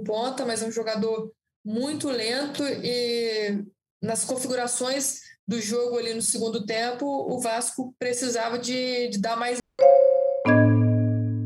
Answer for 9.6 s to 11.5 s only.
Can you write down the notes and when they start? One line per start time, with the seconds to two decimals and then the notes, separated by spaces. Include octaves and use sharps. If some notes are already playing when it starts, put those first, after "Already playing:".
9.79 C5 C#5 F5
10.45 A2 B3 D4 D#5 G#6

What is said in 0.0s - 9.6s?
ponta, mas é um jogador muito lento e nas configurações do jogo ali no segundo tempo, o Vasco precisava de, de dar mais